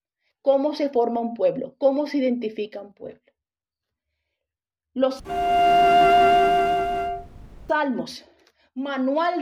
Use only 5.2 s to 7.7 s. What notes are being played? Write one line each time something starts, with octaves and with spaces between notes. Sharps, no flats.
G4 F5